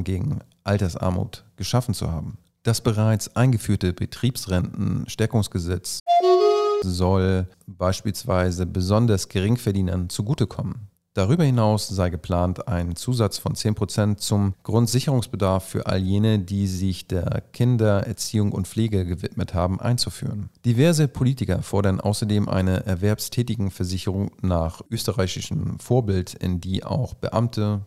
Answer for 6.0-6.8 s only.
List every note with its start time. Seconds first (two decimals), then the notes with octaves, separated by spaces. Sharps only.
6.08 F5
6.22 F#4
6.39 G#4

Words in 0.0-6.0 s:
gegen Altersarmut geschaffen zu haben. Das bereits eingeführte Betriebsrentenstärkungsgesetz